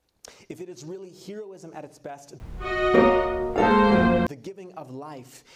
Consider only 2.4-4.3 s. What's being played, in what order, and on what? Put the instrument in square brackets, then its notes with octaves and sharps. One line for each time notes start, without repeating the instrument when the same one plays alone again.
[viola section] F#4 D#5
[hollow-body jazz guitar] A#3 A#4 C#5
[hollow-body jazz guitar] G#3 A4 F5 [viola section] A#3 C5
[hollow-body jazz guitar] F#2 F3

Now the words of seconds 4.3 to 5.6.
the giving of life,